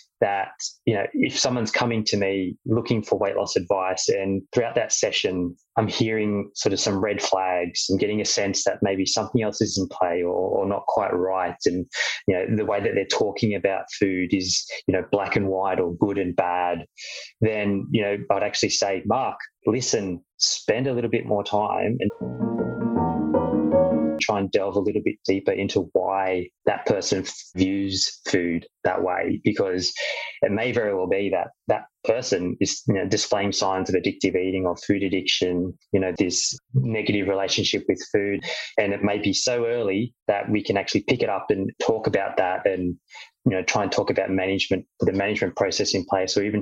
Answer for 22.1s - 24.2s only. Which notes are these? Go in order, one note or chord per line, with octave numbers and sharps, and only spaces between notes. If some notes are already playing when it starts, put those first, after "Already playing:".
Already playing: A#4
B1
A#2 A#3
B1 A#4
A#2 A#3
E2
D#3 A#3
E2 B4
D#3 A#3
E2 C#5
D#3 A#3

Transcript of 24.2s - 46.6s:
try and delve a little bit deeper into why that person views food that way because it may very well be that that person is you know, displaying signs of addictive eating or food addiction you know this negative relationship with food. And it may be so early that we can actually pick it up and talk about that and you know try and talk about management put a management process in place or even